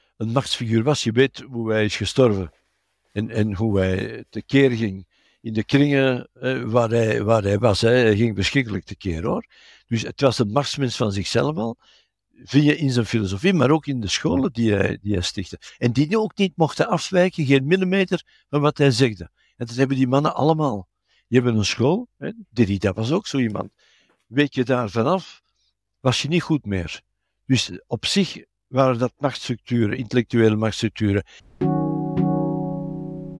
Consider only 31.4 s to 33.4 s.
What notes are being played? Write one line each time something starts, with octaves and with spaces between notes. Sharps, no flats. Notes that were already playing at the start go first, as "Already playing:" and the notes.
D#3 F#3 C#4 F#4
D#3 F#3 C#4 F#4